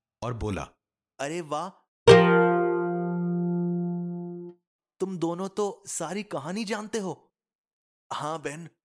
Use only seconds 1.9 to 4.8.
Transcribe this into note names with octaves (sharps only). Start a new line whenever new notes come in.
F3 G4 A#4